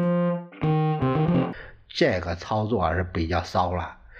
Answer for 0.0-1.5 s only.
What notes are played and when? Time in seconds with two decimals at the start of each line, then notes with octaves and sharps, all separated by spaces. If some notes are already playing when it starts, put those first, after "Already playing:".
Already playing: F3
0.63 D#3
1.02 C3
1.15 D#3
1.28 F3
1.34 C3